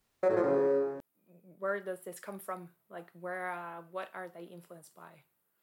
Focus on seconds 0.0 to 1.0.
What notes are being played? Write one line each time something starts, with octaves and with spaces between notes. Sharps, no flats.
F#3
A2
F3
C#3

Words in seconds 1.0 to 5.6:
where does this come from? Like where uh, what are they influenced by?